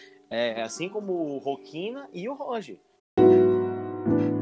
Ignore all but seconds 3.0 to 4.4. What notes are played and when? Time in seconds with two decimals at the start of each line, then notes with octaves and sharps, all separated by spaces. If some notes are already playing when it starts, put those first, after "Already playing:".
3.17 G#2 F#3 B3 E4 F#4
4.06 A2 E3 B3 D4